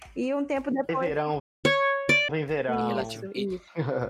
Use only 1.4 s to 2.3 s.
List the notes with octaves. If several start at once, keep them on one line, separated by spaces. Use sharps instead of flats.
C#5
D5